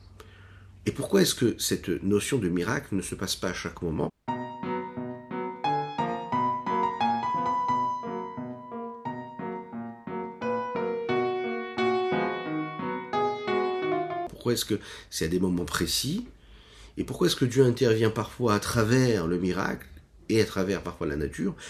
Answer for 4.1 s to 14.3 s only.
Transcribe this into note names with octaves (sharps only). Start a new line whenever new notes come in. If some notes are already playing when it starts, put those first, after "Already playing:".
B2 A#5
F#3 B3
B2
F#3 B3
D3 G#5
F3 A#3 A#5
B2 B5
F#3 A#3 B5
A#5
A#2 G#5
B5
F3 B3
B5
B2 B5
F#3 A#3
B2
A#3
B2 A#5
F#3 A#3
A#2
F#3 A#3
A#2 B4
F#3 A#3 A#4
B2 F#4
A#3
A#2 F#4
F3 G#3 B3
D#3
F#3 B3
B2 G#4
G#3 B3 F#4
D#3 F#4
F4
F4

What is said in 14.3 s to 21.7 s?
Pourquoi est-ce que c'est à des moments précis? Et pourquoi est-ce que Dieu intervient parfois à travers le miracle et à travers parfois la nature?